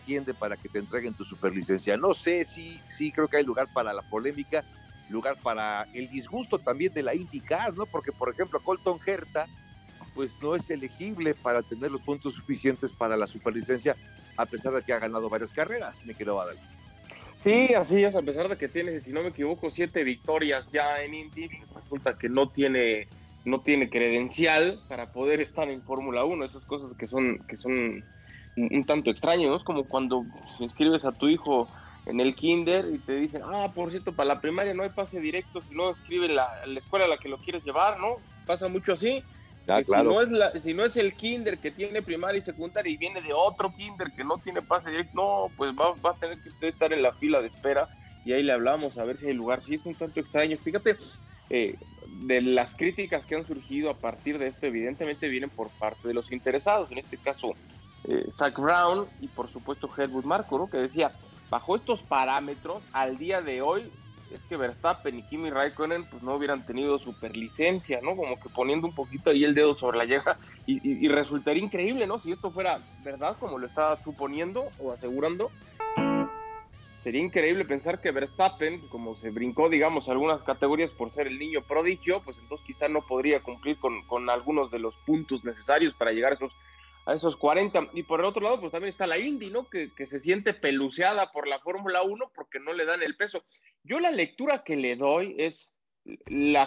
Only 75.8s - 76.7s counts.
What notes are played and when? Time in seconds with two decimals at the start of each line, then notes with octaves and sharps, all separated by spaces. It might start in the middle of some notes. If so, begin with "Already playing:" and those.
Already playing: A4
75.97 E3 A3 C#4